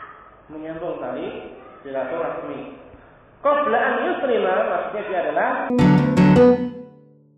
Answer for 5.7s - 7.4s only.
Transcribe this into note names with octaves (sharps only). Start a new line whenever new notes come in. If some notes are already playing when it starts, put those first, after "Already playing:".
Already playing: B3
D3 F#3
D2
D3 F#3
B3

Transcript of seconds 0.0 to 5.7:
Menyambung tali silaturahmi. Qoblaan yuslima maksudnya dia adalah